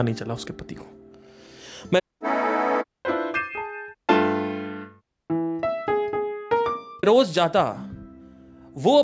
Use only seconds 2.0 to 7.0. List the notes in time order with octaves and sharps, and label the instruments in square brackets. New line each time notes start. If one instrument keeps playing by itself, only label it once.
[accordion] A3 B3 C#4 D#4 E4 A4
[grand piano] D4 E4 F4 B4 C5
D6 G6 A6 C7 D#7 E7
G#4 A5
[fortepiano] G2 A3 F4 A5
E3
E5
G#4
G#4
A#4
D6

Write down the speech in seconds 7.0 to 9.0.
रोज जाता वो